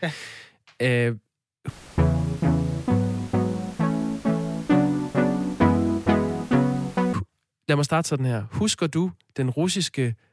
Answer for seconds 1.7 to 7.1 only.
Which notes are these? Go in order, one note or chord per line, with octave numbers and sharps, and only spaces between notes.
E2 C#3 E3
E2 C#3 E3
G#2 F#3 B3
G#2 F#3 B3
E3 A3 C#4
E3 A3 C#4
C#3 F#3 B3 D4
C#3 F#3 B3 D4
F#2 E3 G#3 B3 E4
F#2 E3 G#3 B3 E4
C#3 F#3 B3
F#3 B3